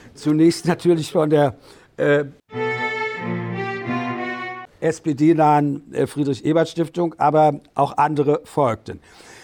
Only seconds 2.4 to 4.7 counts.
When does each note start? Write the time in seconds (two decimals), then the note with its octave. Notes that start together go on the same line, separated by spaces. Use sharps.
2.53 B2 A4
3.20 A#2 F3
3.53 G4
3.86 B2 F4
4.19 F#4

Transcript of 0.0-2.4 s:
Zunächst natürlich von der äh,